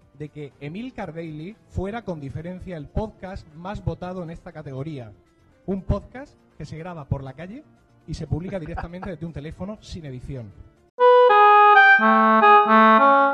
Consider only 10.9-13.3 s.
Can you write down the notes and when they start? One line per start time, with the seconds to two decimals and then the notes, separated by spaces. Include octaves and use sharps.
11.00 B4
11.30 G#4
11.75 G5
12.01 A3
12.42 G#4
12.68 A3
12.99 C#4